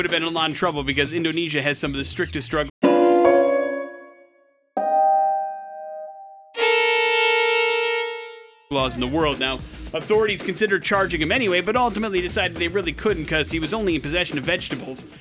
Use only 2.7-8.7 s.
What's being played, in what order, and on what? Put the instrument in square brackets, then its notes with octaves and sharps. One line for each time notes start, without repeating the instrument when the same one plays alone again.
[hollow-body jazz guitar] C#4 D4 B4 [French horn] F4
[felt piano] C#5
[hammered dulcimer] D#5 G5
[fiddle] A4 A#4